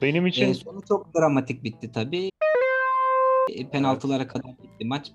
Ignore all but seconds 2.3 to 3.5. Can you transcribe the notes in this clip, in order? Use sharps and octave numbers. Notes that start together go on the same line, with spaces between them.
D#5
B4
C5